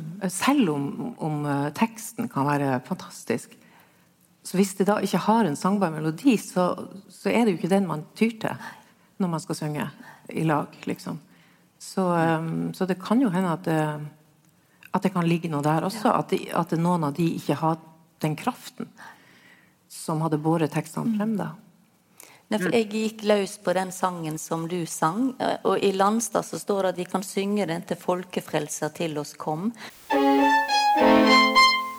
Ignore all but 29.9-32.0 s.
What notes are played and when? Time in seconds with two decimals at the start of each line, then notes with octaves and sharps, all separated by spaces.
30.11 G#4 A5
30.15 C#4
30.40 A5
30.69 G#5
30.97 A3 C4 D#4 A5
31.26 C6
31.55 C6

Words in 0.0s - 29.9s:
Selv om, om eh, teksten kan være fantastisk. Så hvis det da ikke har en sangbar melodi, så, så er det jo ikke den man tyr til når man skal synge i lag, liksom. Så, um, så det kan jo hende at det, at det kan ligge noe der også. At, de, at noen av de ikke har den kraften som hadde båret tekstene frem. da. Nei, for jeg gikk løs på den sangen som du sang, eh, og i Landstad så står det at vi kan synge den til folkefrelser til oss kom.